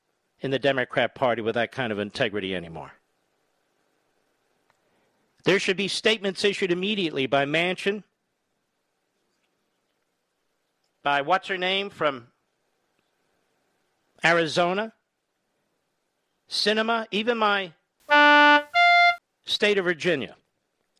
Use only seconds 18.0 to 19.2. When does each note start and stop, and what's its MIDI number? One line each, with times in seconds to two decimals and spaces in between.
18.10 18.56 62
18.74 19.09 77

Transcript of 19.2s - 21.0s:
state of Virginia.